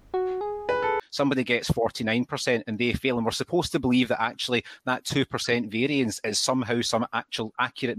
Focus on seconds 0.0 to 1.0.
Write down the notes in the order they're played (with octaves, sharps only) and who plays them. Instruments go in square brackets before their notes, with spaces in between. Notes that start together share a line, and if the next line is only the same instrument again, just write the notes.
[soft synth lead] F#4
G#4
[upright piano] B4
A4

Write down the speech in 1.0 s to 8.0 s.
Somebody gets 49% and they fail. And we're supposed to believe that actually that 2% variance is somehow some actual accurate